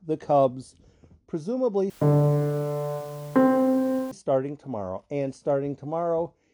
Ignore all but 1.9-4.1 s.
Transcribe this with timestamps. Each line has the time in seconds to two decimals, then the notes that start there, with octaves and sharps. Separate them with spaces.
2.01 D3
3.36 C4